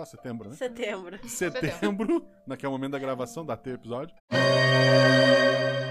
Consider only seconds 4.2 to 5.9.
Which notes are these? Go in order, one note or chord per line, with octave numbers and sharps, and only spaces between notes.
C3 C#5 D#5 G6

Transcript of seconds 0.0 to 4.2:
Setembro, né? Setembro. Setembro, naquele momento da gravação, da ter episódio.